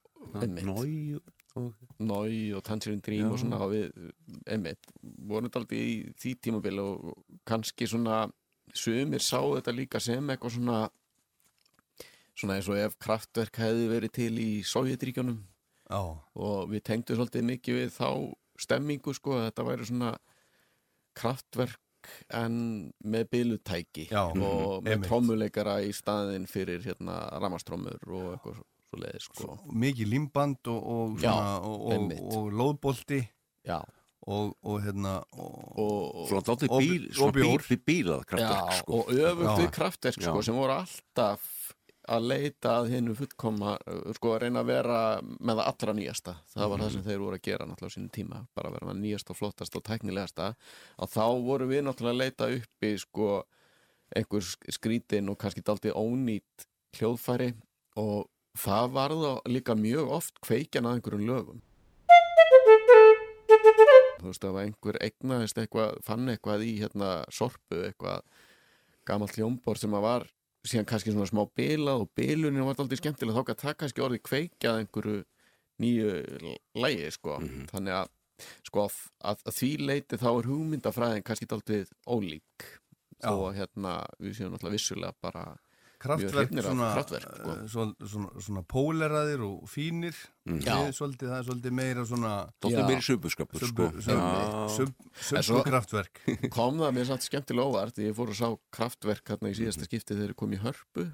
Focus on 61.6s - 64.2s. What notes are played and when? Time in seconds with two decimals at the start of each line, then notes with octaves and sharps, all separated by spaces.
62.09 F5
62.37 E5
62.51 C5
62.65 A4
62.88 B4
62.94 A4
63.49 A4
63.64 A4
63.78 A4
63.87 D5
63.92 C5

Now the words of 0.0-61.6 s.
einmitt. Nói og Tangerine Dream Já. og svona og við, einmitt, vorum aldrei í því tímabili og kannski svona sumir sá þetta líka sem eitthvað svona svona eins og ef kraftverk hefði verið til í Sovjetríkjónum já, og við tengdu svolítið mikið við þá stemmingu sko að þetta væri svona kraftverk en með bylutæki Já, og með einmitt. trommuleikara í staðin fyrir hérna ramaströmmur og eitthvað svo, svo leiði sko mikið límband og, og, Já, svona, og, og, og lóðbolti já. Og, og hérna og, og, Svona dálítið og- bíl, bíl, bílað Já, kraftverk sko. og öfugt Já. við kraftverk sko, Já. sem voru alltaf að leita að hinnu fullkoma sko að reyna að vera með það allra nýjasta. Það var það sem þeir voru að gera náttúrulega á sínum tíma bara að vera með nýjasta og flottasta og tæknilegasta. Að þá voru við náttúrulega að leita uppi sko einhver sk- skrítin og kannski daldið ónýtt hljóðfæri. Og það var þá líka mjög oft kveikjan að einhverjum lögum.